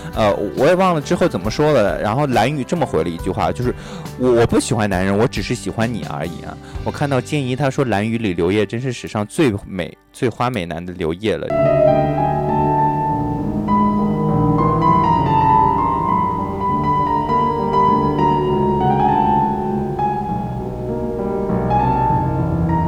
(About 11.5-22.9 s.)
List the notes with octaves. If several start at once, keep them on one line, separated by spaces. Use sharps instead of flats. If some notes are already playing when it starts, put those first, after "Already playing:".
Already playing: D2 F#3 E5 F5
C#3
D#5
D2 G5
F#3 G#5
D2 A5
D#3 A5
A#1
G#2
G#3 B5
D#3
A#1
E3 C6
B5
F#2
A#5
C#3
A5
A#5
G3 B5
E3 C6
F#2 B5
G3
B5
D2
B5
D3
A#5
A#3 B5
G3
B5
D2
F#3 A#5
C#2
C#3 F#5
G5
G#5
C#2 A5
F#3
C#2
G3 G#5
B1
B2
A#3
G3
B1
G#5
C3 A5
F#1
E2
A#5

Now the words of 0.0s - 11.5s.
呃我也忘了之后怎么说了。然后蓝宇这么回了一句话，就是我我不喜欢男人，我只是喜欢你而已啊。我看到建怡他说蓝宇里刘烨真是史上最美最花美男的刘烨了。